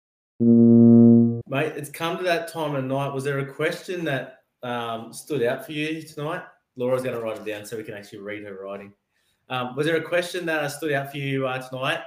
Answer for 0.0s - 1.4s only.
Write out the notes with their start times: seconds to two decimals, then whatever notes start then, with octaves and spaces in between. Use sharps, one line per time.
0.41 A#2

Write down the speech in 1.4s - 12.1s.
Mate, it's come to that time of night. Was there a question that um, stood out for you tonight? Laura's going to write it down so we can actually read her writing. Um, was there a question that stood out for you uh, tonight?